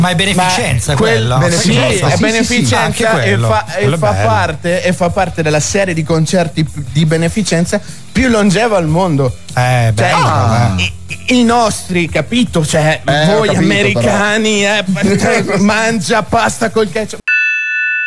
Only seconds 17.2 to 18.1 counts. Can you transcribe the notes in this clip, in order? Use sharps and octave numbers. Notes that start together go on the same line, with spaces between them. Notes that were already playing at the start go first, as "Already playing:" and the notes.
F#6 A6 E7